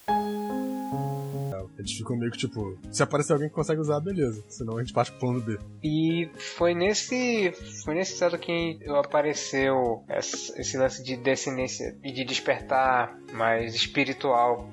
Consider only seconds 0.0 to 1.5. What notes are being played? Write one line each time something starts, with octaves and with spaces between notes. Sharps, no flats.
G#3 G#5
C4
C#3
C#3